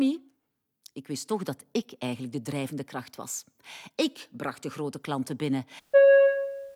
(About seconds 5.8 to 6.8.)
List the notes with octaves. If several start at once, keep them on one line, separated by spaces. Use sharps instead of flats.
C#5